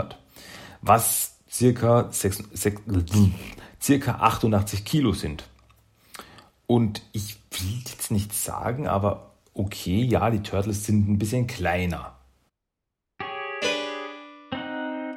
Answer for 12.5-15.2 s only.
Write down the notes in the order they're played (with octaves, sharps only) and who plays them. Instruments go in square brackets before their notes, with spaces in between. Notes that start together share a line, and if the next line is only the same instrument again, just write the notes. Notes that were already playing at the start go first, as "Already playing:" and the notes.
[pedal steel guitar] G4 G#4 C#5
[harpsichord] D4 B4
[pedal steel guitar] C4 D#4 F#5